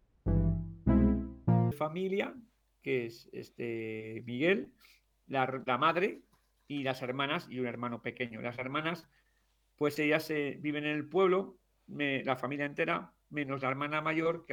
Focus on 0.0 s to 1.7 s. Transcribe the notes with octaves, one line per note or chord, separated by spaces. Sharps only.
G#1 G2 E3
C2 B2 G#3 C4 E4
A#2 F3 A#3